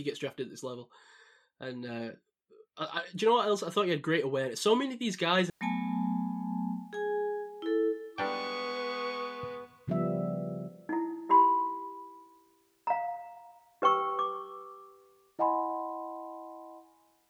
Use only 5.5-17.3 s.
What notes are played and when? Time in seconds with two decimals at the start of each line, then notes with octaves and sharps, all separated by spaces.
5.61 F#3 A3 B3 G#5 A5
6.93 G#4 G#5
7.62 E4 A4
8.18 G3 G#3 B3 D4 B4 G5 C#6
9.88 C#3 F3 G3 B3 E5
10.89 D#4 E4
11.29 E4 G4 B5 C6
12.87 F5 A#5
13.82 G4 B4 G5 C#6 E6
14.19 D6
15.39 E4 D#5 F#5 G#5 B5 C6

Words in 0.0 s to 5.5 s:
gets drafted at this level, and uh, I, I, do you know what else? I thought he had great awareness. So many of these guys